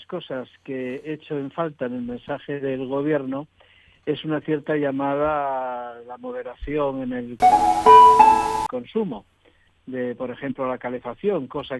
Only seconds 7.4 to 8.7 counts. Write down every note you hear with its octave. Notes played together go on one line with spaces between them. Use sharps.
F#5
E4 G#5
A4 B5
E4 A5